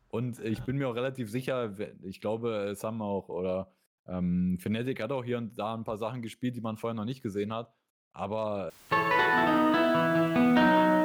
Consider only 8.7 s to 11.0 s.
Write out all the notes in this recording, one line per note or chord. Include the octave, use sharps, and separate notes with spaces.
E3 A4 C#5
E3 B4
F#4 A4
B3 E4
D#4
B3
B3 E4
E3
E3
B3
F#3 D#4
F#3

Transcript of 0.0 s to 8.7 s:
Und ich bin mir auch relativ sicher, ich glaube, es haben auch, oder ähm, Fnatic hat auch hier und da ein paar Sachen gespielt, die man vorher noch nicht gesehen hat. Aber